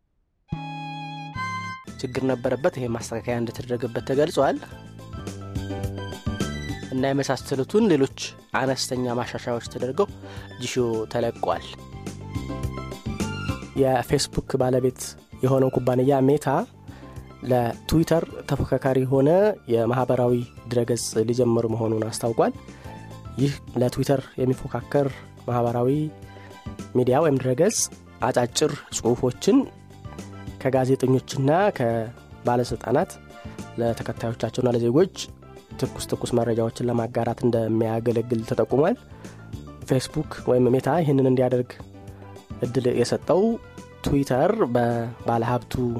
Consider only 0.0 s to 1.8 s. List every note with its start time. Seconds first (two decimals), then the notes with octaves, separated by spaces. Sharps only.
0.52 D#3 C#4 G#5
1.35 G#2 F3 C6 G6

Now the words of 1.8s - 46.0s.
ችግር ነበረበት። ይሄ ማስተካከያ እንደተደረገበት ተገልጿል። እና የመሳሰሉትን ሌሎች አነስተኛ ማሻሻያዎች ተደርገው ጂሾ ተለቋል። የፌስቡክ ባለቤት የሆነው ኩባንያ ሜታ ለትዊተር ተፎካካሪ የሆነ የማህበራዊ ድረገጽ ሊጀምር መሆኑን አስታውቋል። ይህ ለትዊተር የሚፎካከር ማህበራዊ ሚዲያ ወይም ድረገጽ አጫጭር ጽሁፎችን ከጋዜጠኞችና ከባለስልጣናት ለተከታዮቻቸውና ለዜጎች ትኩስ ትኩስ መረጃዎችን ለማጋራት እንደሚያገለግል ተጠቁሟል። ፌስቡክ ወይም ሜታ ይህንን እንዲያደርግ እድል የሰጠው ትዊተር በባለሀብቱ